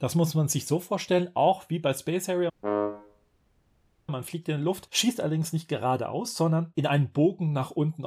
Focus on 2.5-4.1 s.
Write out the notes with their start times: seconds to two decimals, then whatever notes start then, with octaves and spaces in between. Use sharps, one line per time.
2.64 G#2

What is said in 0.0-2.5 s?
Das muss man sich so vorstellen, auch wie bei Space Area.